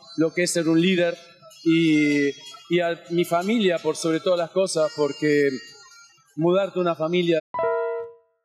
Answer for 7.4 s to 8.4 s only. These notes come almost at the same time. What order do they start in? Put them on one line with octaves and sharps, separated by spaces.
B5 E5 A#4